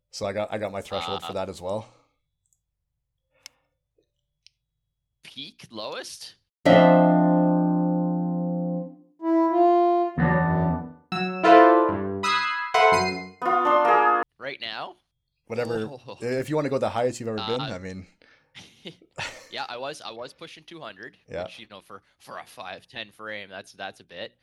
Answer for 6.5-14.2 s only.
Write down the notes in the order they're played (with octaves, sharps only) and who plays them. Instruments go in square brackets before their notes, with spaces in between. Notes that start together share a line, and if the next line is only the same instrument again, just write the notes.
[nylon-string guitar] F3 C4 D4 D#5 E5
[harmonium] E4
F4
[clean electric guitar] E2 B3 D4 [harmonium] F#3
[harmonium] F#2
[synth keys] F#3 E6
E4 F4 A4 B4 C5 D5
G2
B5 D#6 E6 F#6 G#6 C7
A4 B4 C5 E5 F#5
F#2 C7 D#7
[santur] B3 F4
D4 C6
A#3 G#4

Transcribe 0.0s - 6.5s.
So I got I got my threshold Uh, for that as well. Peak lowest